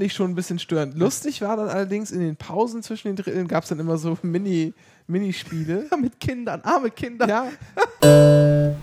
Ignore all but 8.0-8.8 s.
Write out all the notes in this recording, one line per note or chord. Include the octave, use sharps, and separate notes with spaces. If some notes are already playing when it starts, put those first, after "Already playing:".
D3 B4